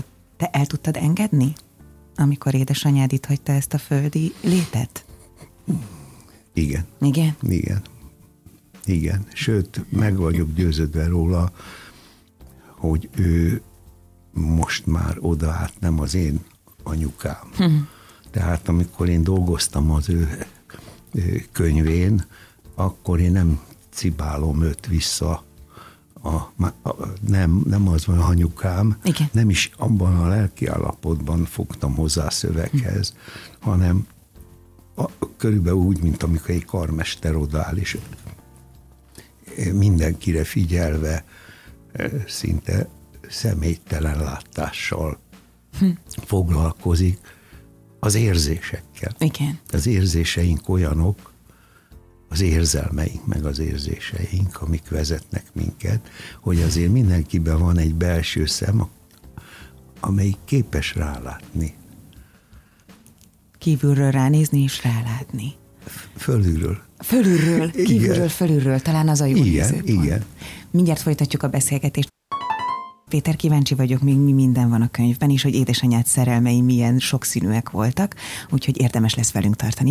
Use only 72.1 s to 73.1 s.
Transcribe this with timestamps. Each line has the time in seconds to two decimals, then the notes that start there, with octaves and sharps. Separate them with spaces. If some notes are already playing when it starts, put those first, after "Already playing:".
72.32 C#6
72.41 B5
72.50 A5
72.59 B5
72.68 C6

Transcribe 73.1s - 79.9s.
Péter, kíváncsi vagyok, még mi minden van a könyvben, és hogy édesanyád szerelmei milyen sokszínűek voltak, úgyhogy érdemes lesz velünk tartani.